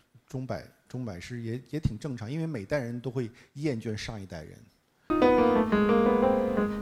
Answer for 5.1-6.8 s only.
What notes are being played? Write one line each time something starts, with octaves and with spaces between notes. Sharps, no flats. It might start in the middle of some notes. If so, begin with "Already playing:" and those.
Already playing: D#4 F4
B3
A#3
A3
G#3
A#3
B3
C4
G#3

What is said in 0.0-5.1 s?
钟摆钟摆是也也挺正常，因为每代人都会厌倦上一代人，